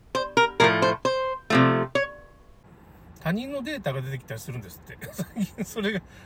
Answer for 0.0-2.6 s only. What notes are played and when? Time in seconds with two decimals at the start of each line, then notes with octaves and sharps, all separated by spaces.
0.15 C5
0.37 A#4
0.60 A2 F3 A3 A#4
0.82 C5
1.05 C5
1.50 C3 F3 A3
1.95 C#5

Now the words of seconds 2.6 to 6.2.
他人のデータが出てきたりするんですって。最近それが